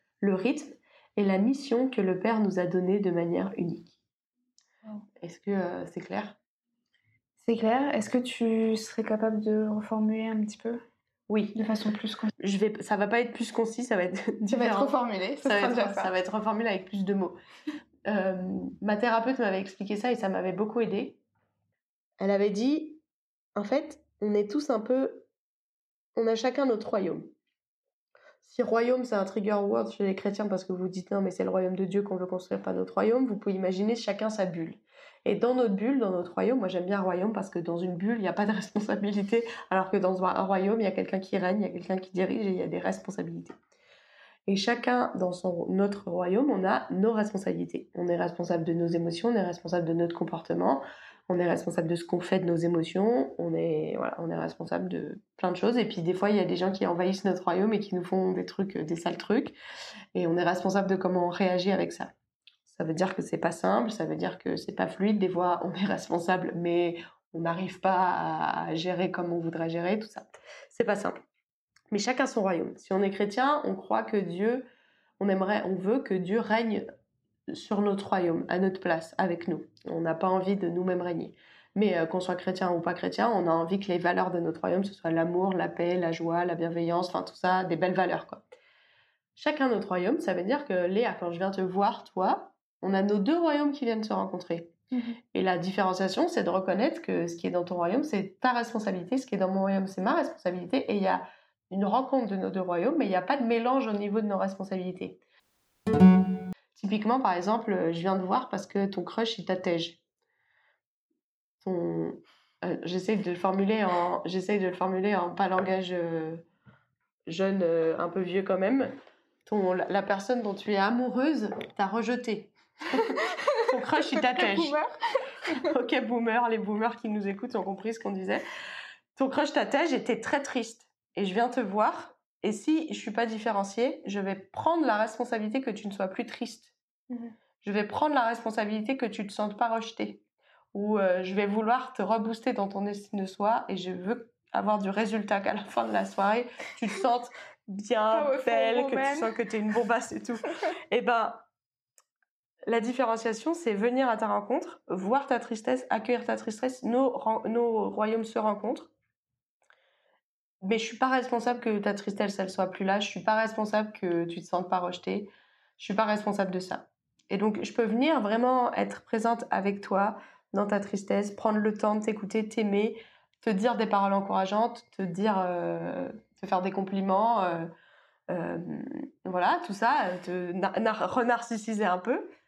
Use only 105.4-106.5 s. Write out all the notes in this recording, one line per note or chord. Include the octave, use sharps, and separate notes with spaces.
A3
D3
F#3